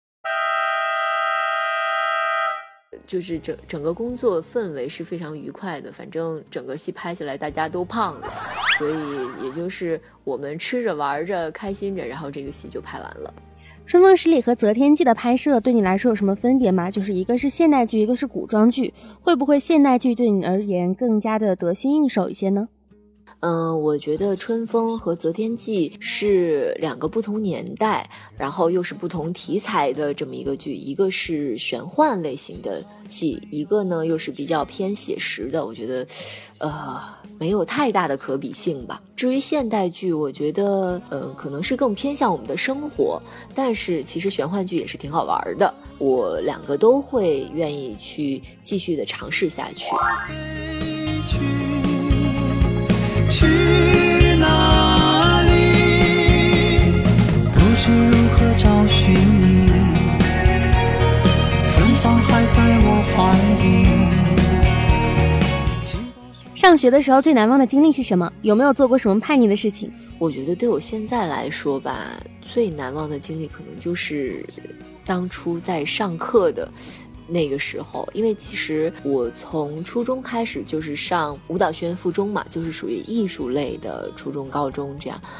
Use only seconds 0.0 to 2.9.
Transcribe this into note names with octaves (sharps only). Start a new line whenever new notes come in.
D#5 E5 G5 E6 F6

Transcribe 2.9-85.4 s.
就是整整个工作氛围是非常愉快的，反正整个戏拍下来大家都胖了，所以也就是我们吃着玩着开心着，然后这个戏就拍完了。《春风十里》和《择天记》的拍摄对你来说有什么分别吗？就是一个是现代剧，一个是古装剧，会不会现代剧对你而言更加的得心应手一些呢？嗯，我觉得《春风》和《择天记》是两个不同年代，然后又是不同题材的这么一个剧，一个是玄幻类型的戏，一个呢又是比较偏写实的。我觉得，呃，没有太大的可比性吧。至于现代剧，我觉得，嗯，可能是更偏向我们的生活，但是其实玄幻剧也是挺好玩的。我两个都会愿意去继续的尝试下去。去哪里？不知如何找寻你，芬芳还在我怀里。上学的时候最难忘的经历是什么？有没有做过什么叛逆的事情？我觉得对我现在来说吧，最难忘的经历可能就是当初在上课的。那个时候，因为其实我从初中开始就是上舞蹈学院附中嘛，就是属于艺术类的初中、高中这样，